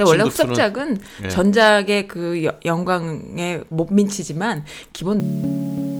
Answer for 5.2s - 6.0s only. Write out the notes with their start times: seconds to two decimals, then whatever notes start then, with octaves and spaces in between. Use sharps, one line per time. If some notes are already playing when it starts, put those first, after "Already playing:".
Already playing: D3 F#3 A3
5.44 C#4
5.77 C#4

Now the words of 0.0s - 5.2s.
원래 후속작은 예. 전작의 그 여- 영광에 못 미치지만 기본